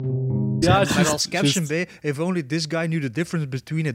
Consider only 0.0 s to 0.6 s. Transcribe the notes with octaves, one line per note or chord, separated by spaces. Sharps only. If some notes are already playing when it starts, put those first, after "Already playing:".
Already playing: C3
B2
G#2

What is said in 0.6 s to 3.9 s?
Ja, met juist, als caption bij, if only this guy knew the difference between a